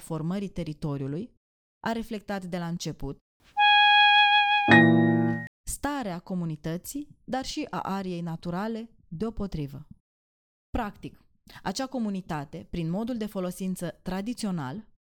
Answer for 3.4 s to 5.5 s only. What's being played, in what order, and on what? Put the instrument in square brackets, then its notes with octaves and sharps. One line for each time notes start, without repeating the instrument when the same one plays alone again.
[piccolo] G#5
[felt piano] A#2 E3 A#6